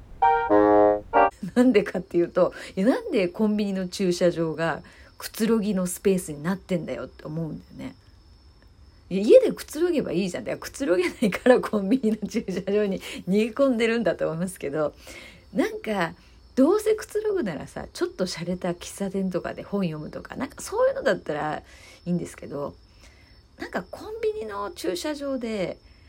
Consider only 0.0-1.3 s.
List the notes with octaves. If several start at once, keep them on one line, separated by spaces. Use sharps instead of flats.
A#4 G5
G#2
A#3 C#4 D4 G4 A#4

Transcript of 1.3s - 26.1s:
なんでかっていうといやなんでコンビニの駐車場がくつろぎのスペースになってんだよって思うんだよね。家でくつろげばいいじゃん。くつろげないからコンビニの駐車場に逃げ込んでるんだと思いますけど、なんか、どうせくつろぐならさ、ちょっと洒落た喫茶店とかで本読むとか、なんかそういうのだったらいいんですけど、なんかコンビニの駐車場で